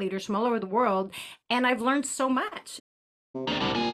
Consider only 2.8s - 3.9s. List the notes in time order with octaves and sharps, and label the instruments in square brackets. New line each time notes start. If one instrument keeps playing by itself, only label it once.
[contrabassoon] C3
[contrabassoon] D2 [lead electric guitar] D#3 D4
[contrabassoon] C2 [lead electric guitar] B2 D3
[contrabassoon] A#2 [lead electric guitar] A4 G#5